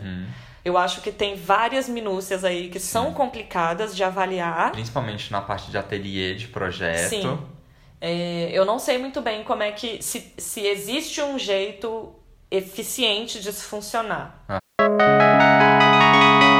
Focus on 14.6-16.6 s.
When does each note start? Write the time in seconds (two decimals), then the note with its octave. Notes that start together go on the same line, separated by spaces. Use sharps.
14.79 G#3 C#5 E5
15.00 D#5 F#5
15.07 C#3
15.20 E5 G#5
15.33 C#3
15.40 F#5 A#5
15.60 G#3 G#5 B5
15.80 B5 D#6
15.87 G#3
15.93 D#6
16.00 A#5 C#6
16.14 C#3 C#6
16.21 B5 D#6
16.41 C#3 B5 D#6